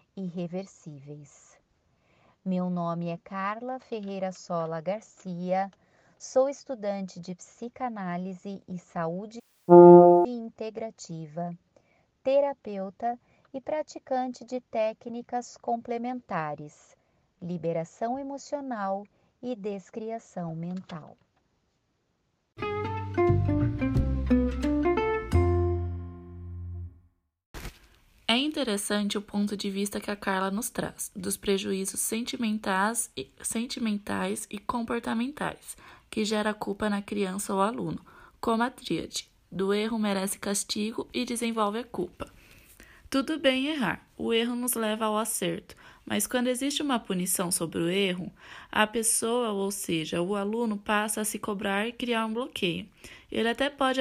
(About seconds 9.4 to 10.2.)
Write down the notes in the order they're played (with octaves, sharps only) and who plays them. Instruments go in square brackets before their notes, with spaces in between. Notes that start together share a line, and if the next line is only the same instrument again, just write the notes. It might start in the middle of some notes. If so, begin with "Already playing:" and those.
[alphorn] F3